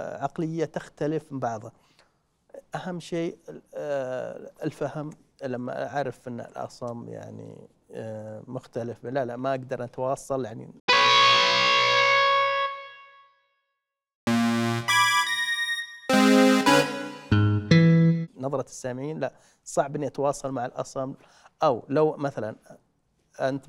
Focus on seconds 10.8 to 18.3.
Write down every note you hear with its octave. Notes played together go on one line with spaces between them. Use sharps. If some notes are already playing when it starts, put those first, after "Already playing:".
B4 C#5
A#2
B5 D6 G#6
A#6
G#3 C4
D3 C#4 B4
G#2
E3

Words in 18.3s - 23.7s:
نظرة السامعين لا صعب إني أتواصل مع الأصم. أو لو مثلا أنت